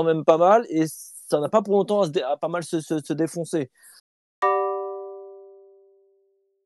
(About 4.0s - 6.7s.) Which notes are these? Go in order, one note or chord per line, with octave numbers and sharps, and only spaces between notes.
G4 D5 F#5 B5 D6 A#6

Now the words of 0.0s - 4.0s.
même pas mal et ça n'a pas pour longtemps à pas mal se, se, se défoncer.